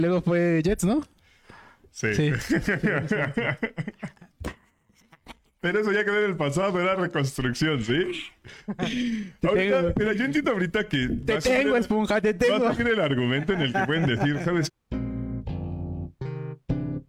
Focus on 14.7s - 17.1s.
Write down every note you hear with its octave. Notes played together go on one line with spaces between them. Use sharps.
A#1 B2 G#3 C4
G1 F2
C3 D#3
D1 C3 E3 D4